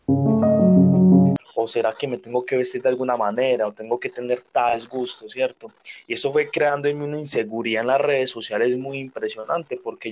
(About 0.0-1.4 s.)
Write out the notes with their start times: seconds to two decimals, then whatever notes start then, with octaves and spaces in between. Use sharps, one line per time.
0.08 C#3
0.26 A3
0.42 A3 D#5
0.59 F#3
0.76 C#3
0.93 F#3
1.12 C#3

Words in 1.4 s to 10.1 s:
¿O será que me tengo que vestir de alguna manera? ¿O tengo que tener tales gustos, cierto? Y eso fue creando en mí una inseguridad en las redes sociales muy impresionante porque